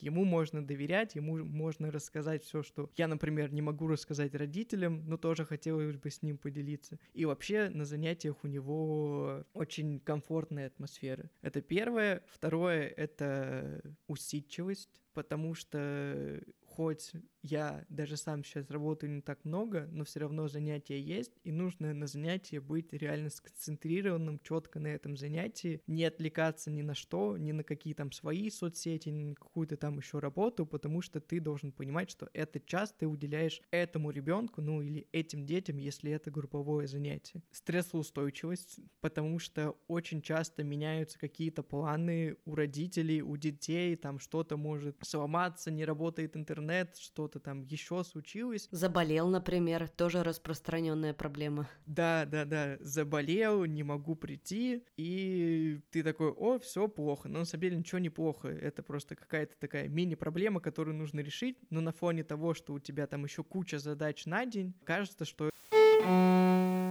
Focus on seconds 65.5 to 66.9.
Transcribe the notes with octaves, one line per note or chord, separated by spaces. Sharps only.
A4
F#3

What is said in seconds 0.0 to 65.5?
ему можно доверять, ему можно рассказать все, что я, например, не могу рассказать родителям, но тоже хотелось бы с ним поделиться. И вообще на занятиях у него очень комфортная атмосфера. Это первое. Второе— это усидчивость, потому что хоть я даже сам сейчас работаю не так много, но все равно занятия есть, и нужно на занятии быть реально сконцентрированным четко на этом занятии, не отвлекаться ни на что, ни на какие там свои соцсети, ни на какую-то там еще работу, потому что ты должен понимать, что этот час ты уделяешь этому ребенку, ну или этим детям, если это групповое занятие. Стрессоустойчивость, потому что очень часто меняются какие-то планы у родителей, у детей, там что-то может сломаться, не работает интернет, что-то там еще случилось. Заболел, например, тоже распространенная проблема. Да, да, да, заболел, не могу прийти, и ты такой, о, все плохо. Но на самом деле ничего не плохо, это просто какая-то такая мини-проблема, которую нужно решить, но на фоне того, что у тебя там еще куча задач на день, кажется, что